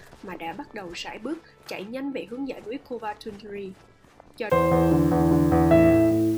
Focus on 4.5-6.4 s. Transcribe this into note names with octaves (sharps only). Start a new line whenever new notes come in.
E2 C5
E2
D3
E2
D3
E2
A2 E5
A2
A2